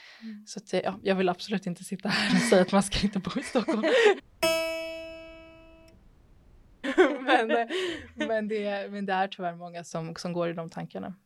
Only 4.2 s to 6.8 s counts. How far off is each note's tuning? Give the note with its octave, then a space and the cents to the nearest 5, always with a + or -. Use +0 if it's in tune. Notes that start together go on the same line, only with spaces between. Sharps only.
E4 -20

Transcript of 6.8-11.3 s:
men, eh, men, det, men det är tyvärr många som, som går i de tankarna.